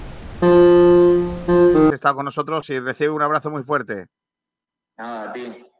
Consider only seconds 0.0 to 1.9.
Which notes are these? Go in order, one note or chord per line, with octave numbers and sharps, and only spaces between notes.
F3
F3
D#3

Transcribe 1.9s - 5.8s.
estado con nosotros y recibe un abrazo muy fuerte. Nada, a ti.